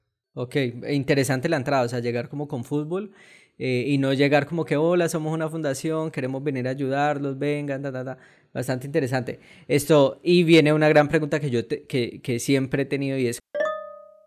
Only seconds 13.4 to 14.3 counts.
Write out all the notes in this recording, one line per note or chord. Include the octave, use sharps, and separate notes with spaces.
D5
D#5
D#6